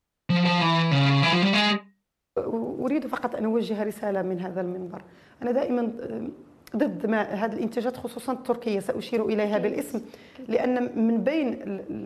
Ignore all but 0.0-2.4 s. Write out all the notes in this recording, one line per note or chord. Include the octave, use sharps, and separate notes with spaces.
F3
F3
E3
C#3
E3
F3
G3
G#3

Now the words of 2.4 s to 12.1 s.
أريد فقط أن أوجه رسالة من هذا المنبر. أنا دائما ضد ما هذه الإنتاجات خصوصا التركيه سأشير إليها بالاسم لأن من بين